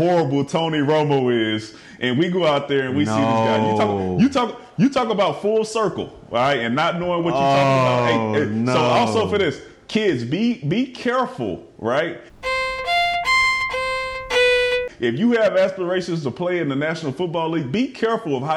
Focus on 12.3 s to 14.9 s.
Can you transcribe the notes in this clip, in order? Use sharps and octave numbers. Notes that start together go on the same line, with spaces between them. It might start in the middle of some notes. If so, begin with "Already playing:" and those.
C5
F5
C6
C5
B4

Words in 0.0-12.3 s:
horrible Tony Romo is, and we go out there and we no. see this guy. You talk, you talk, you talk about full circle, right, and not knowing what you're oh, talking about. Hey, oh, hey, no. So also for this, kids, be be careful, right?